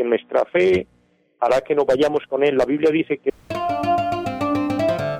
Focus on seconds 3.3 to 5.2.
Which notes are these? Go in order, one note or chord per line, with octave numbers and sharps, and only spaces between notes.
E4
F4
D4
F4
F4
F4
C4
D4
C4
C4
E4
F3
D3